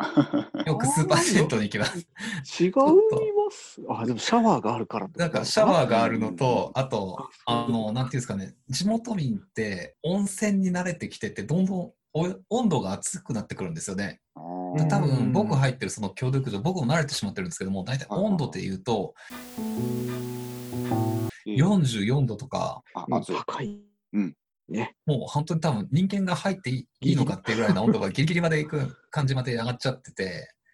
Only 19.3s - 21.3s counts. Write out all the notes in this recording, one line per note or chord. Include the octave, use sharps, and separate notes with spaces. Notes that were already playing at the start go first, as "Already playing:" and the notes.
Already playing: B3
A3
B2
B2
A2